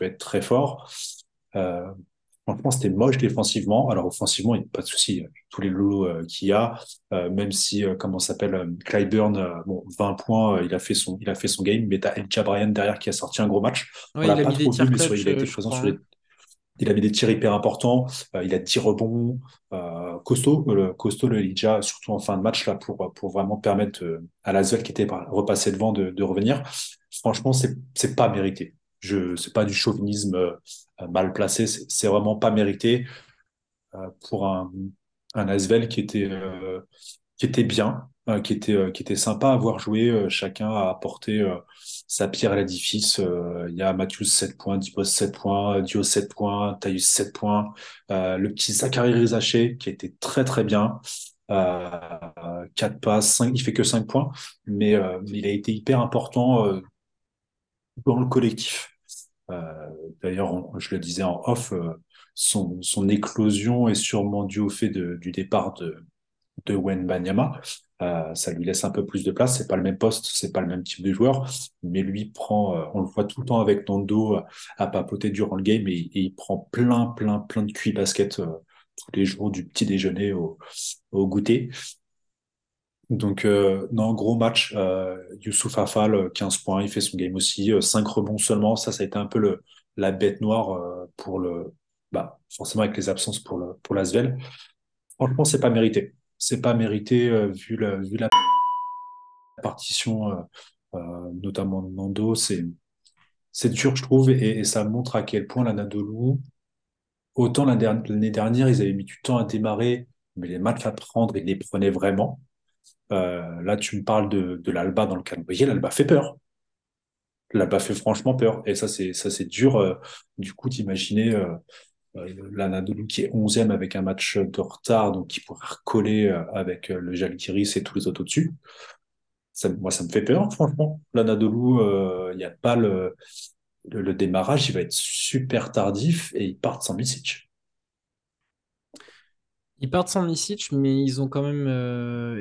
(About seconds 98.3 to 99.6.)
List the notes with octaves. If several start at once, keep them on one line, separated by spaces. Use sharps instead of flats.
B5